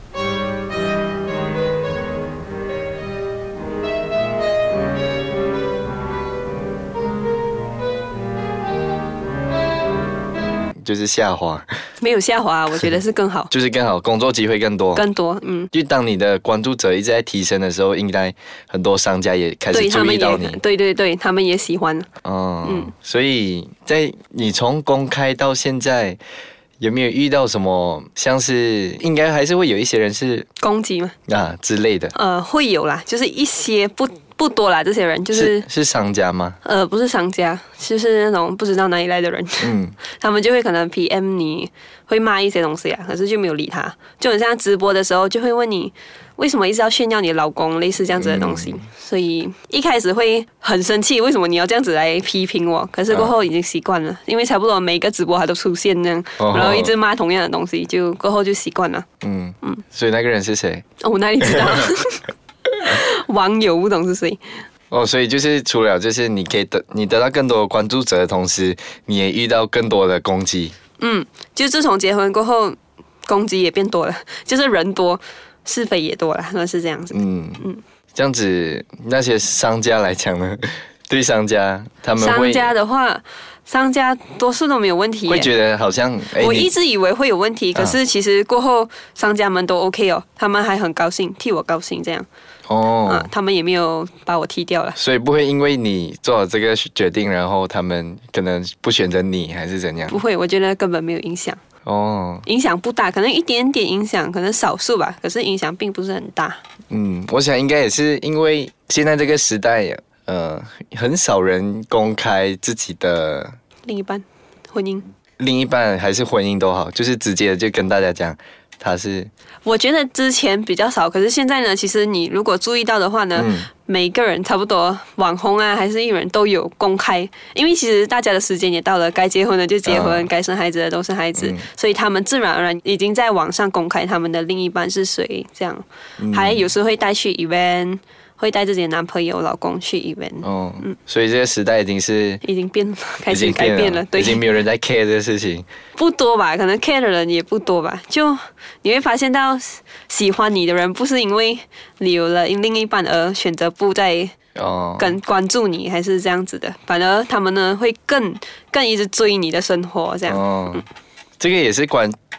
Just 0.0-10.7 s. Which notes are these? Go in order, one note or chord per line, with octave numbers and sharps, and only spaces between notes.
G#2 G3 C#5
G2 E3 G3 D#5
G2 D#3 G#3 C#5
B4
E2 D#3 G#3 C#5
G2 D#3 G3
C#5
A#2 G3 D#5
E2 D#3 G#3
E5
A#2 G#3 E5
D#5
D#2 C#3 G3
C#5
C#2 C#3 G3
B4
C#2 B2 G3
B4
D#2 C#3 G3
C#2 B2 G#3 A#4
A#4
A#2 G#3
B4
A#2 G3
G#4
D#2 D#3 G#3 G4
C#2 C#3 G3
E4
D#2 C#3 G3
E2 D#3 G#3 E4